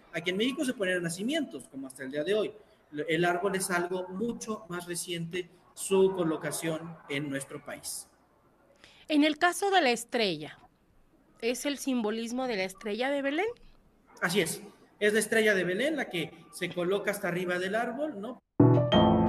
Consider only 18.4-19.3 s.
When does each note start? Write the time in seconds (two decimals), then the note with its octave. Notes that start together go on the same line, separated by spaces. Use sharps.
18.60 B2 D3 E3
18.77 D5
18.92 A1 F2 A3 D#5 G7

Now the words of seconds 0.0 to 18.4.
Aquí en México se ponen nacimientos, como hasta el día de hoy. El árbol es algo mucho más reciente su colocación en nuestro país. En el caso de la estrella, ¿es el simbolismo de la estrella de Belén? Así es. Es la estrella de Belén la que se coloca hasta arriba del árbol, ¿no?